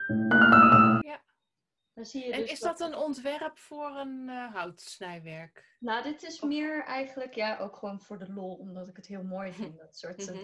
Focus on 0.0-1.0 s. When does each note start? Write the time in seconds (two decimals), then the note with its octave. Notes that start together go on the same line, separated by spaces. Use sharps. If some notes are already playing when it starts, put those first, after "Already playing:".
Already playing: G6
0.09 A2
0.31 A#3 F#6
0.41 F6
0.52 A2 E6
0.62 D#6
0.72 A2 E6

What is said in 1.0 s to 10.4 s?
Ja. Dan zie je En dus is dat een ontwerp voor een eh, houtsnijwerk? Nou, dit is Of- meer eigenlijk, ja, ook gewoon voor de lol, omdat ik het heel mooi vind, dat soort eh, Mhm.